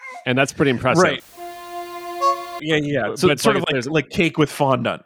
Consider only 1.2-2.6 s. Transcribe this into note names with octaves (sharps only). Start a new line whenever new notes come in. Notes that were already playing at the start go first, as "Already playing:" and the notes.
F4
C#5